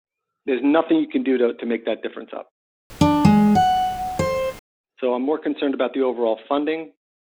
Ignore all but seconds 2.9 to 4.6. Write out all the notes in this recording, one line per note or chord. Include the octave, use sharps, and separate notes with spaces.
D4
G#3
F#5
C5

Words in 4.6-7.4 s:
So I'm more concerned about the overall funding